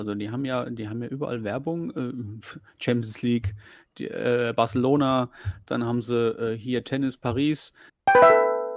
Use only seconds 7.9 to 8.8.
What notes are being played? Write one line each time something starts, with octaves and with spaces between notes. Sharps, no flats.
G5
B4
E5
A4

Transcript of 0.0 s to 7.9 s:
Also die haben ja, die haben ja überall Werbung, äh, Champions League, die, äh, Barcelona, dann haben sie äh, hier Tennis Paris